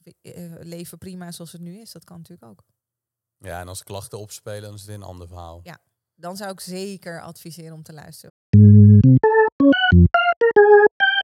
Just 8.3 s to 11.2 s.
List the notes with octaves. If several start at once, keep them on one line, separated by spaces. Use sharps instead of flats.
G#2
C3
A4
C#4
F#5
F2
F5
A#4
G#4
G5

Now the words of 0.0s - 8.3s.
uh, leven prima zoals het nu is. Dat kan natuurlijk ook. Ja, en als klachten opspelen, dan is het een ander verhaal. Ja, dan zou ik zeker adviseren om te luisteren.